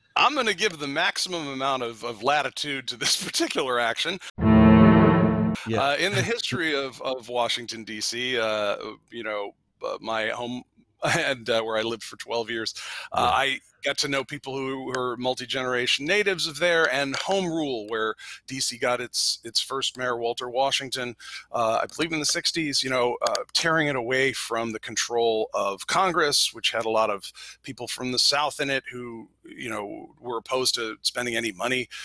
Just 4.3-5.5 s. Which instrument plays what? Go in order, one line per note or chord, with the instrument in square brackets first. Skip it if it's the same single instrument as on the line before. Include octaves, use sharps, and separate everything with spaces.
[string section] D#2 A2 F3 A3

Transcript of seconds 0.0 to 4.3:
I'm going to give the maximum amount of, of latitude to this particular action.